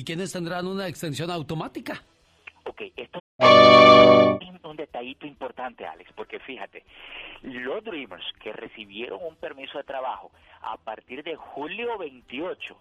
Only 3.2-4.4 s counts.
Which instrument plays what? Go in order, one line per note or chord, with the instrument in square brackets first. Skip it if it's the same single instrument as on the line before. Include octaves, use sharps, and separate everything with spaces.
[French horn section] G2 B2 D#5 [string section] D5 C#6 D6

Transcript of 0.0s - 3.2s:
y quiénes tendrán una extensión automática? Ok, esto